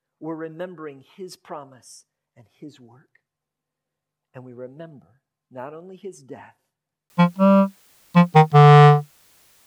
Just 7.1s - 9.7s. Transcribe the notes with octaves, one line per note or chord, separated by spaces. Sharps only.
F3
G3
F3
D#3
D3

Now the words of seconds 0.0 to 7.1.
we're remembering his promise and his work. And we remember not only his death,